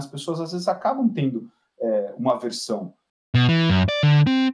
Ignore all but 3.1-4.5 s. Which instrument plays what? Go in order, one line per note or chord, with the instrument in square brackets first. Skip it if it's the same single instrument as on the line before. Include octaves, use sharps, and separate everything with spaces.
[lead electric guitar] B2
E3
F#2
D5
D3
C4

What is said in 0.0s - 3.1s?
As pessoas às vezes acabam tendo é, uma aversão.